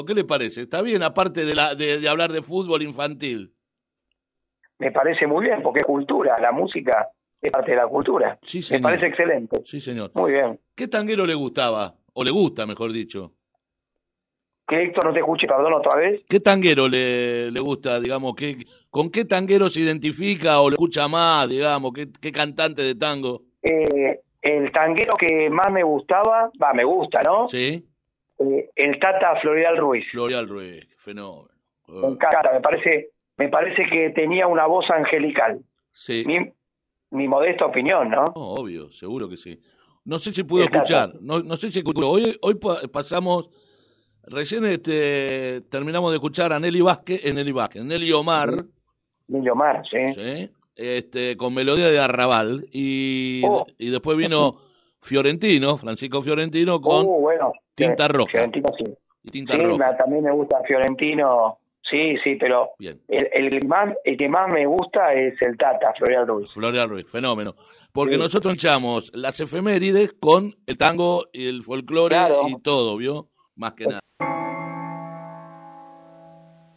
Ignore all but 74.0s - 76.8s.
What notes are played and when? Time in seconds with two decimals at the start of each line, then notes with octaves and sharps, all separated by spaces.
74.20 E3 C4 C#4 A5 C#6 C7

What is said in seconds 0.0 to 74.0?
¿Qué le parece? ¿Está bien, aparte de, la, de, de hablar de fútbol infantil? Me parece muy bien porque es cultura, la música es parte de la cultura. Sí, Me señor. parece excelente. Sí, señor. Muy bien. ¿Qué tanguero le gustaba? O le gusta, mejor dicho. Que Héctor no te escuche, perdón, otra vez. ¿Qué tanguero le, le gusta, digamos? ¿qué, ¿Con qué tanguero se identifica o le escucha más, digamos? ¿Qué, qué cantante de tango? Eh, el tanguero que más me gustaba, va, me gusta, ¿no? ¿Sí? Eh, el Tata Floridal Ruiz. Floreal Ruiz, fenómeno. Me encanta, me parece, me parece que tenía una voz angelical. Sí, Mi, mi modesta opinión, ¿no? No, obvio, seguro que sí. No sé si pudo Exacto. escuchar, no, no sé si escuchó. Hoy, hoy pa- pasamos, recién este, terminamos de escuchar a Nelly Vázquez, eh, Nelly Vázquez, Nelly Omar, Niño Mar, ¿sí? ¿sí? este, con melodía de arrabal, y, Oh. y después vino Fiorentino, Francisco Fiorentino, con bueno. Tinta eh, Roja. Fiorentino, sí. y tinta Sí, roja. también me gusta Fiorentino. Sí, sí, pero Bien, el, el, más, el que más me gusta es el Tata, Floreal Ruiz. Floreal Ruiz, fenómeno. Porque Sí. nosotros echamos las efemérides con el tango y el folclore Claro. y todo, ¿vio? Más que nada.